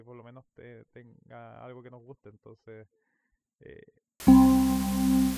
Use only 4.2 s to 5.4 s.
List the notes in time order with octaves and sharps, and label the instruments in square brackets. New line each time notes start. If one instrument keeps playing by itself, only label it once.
[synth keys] C2 C4